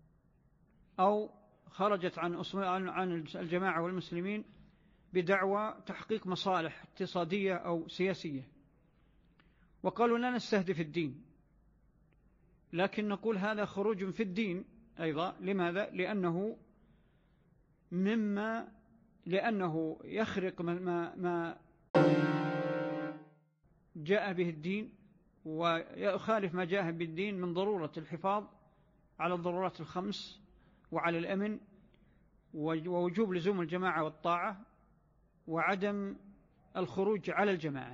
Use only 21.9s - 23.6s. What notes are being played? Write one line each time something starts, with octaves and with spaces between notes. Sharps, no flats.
D3 D#3 F3 C5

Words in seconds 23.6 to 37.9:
جاء به الدين ويخالف ما جاء به الدين من ضرورة الحفاظ على الضرورات الخمس وعلى الأمن ووجوب لزوم الجماعة والطاعة وعدم الخروج على الجماعة.